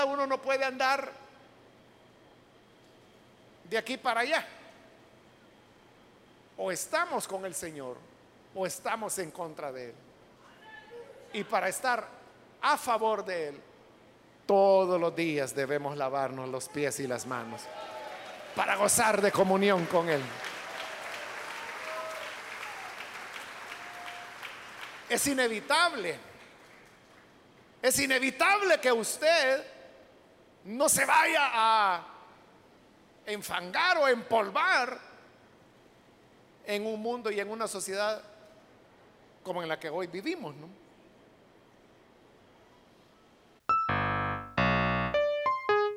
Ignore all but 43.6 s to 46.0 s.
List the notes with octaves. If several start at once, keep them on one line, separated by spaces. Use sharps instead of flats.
E6
G1
B1
D5
C6
G#4